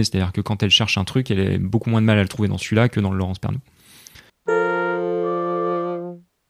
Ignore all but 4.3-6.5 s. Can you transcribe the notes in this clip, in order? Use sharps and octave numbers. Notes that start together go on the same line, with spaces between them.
F3 A4 A#4
D5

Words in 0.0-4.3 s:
C'est-à-dire que quand elle cherche un truc, elle a beaucoup moins de mal à le trouver dans celui-là que dans le Laurence Pernou.